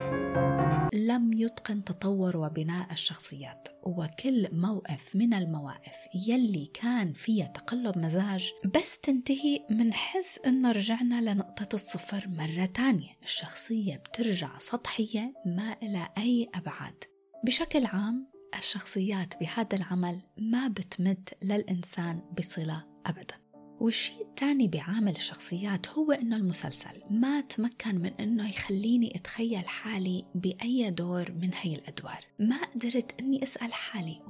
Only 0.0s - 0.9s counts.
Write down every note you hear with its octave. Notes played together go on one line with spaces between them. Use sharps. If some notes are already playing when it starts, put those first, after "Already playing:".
Already playing: C#2 F#2 C5
C#3 C#5
C#2 C5
D#3 F#4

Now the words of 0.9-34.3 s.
لم يتقن تطور وبناء الشخصيات وكل موقف من المواقف يلي كان فيها تقلب مزاج بس تنتهي منحس إنه رجعنا لنقطة الصفر مرة تانية. الشخصية بترجع سطحية ما إلى أي أبعاد. بشكل عام الشخصيات بهذا العمل ما بتمد للإنسان بصلة أبداً. والشيء الثاني بعامل الشخصيات هو إنه المسلسل ما تمكن من إنه يخليني أتخيل حالي بأي دور من هي الأدوار. ما قدرت إني أسأل حالي